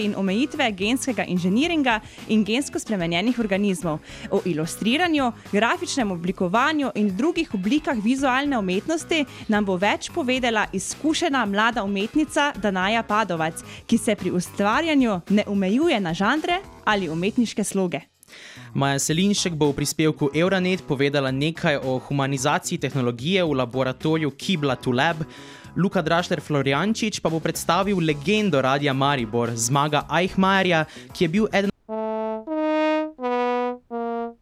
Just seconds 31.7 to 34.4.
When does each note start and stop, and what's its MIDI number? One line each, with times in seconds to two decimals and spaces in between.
31.89 32.39 57
32.48 33.06 63
33.20 33.71 59
33.91 34.27 58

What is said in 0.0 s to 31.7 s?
in omejitve genskega inženiringa in gensko spremenjenih organizmov, o ilustriranju, grafičnem oblikovanju in drugih oblikah vizualne umetnosti nam bo več povedala izkušena mlada umetnica Danaja Padovac, ki se pri ustvarjanju ne omejuje na žanre ali umetniške sloge. Maja Selinšek bo v prispevku Euronet povedala nekaj o humanizaciji tehnologije v laboratoriju Kibla to Lab. Luka Drašler Floriančič pa bo predstavil legendo Radia Maribor, zmaga Eichmajerja, ki je bil eden